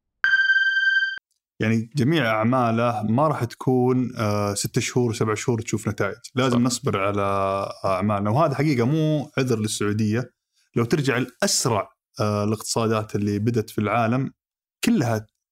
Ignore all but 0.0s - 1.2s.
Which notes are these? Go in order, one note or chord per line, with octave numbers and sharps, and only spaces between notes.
G6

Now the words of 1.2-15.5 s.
يعني جميع أعماله ما راح تكون آه، ستة شهور سبع شهور تشوف نتائج، لازم صح. نصبر على أعمالنا وهذا حقيقة مو عذر للسعودية لو ترجع لأسرع آه، الاقتصادات اللي بدت في العالم كلها